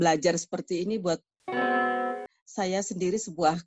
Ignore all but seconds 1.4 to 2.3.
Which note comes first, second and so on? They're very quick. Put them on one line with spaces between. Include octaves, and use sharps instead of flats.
F#4 B3 C4 G#3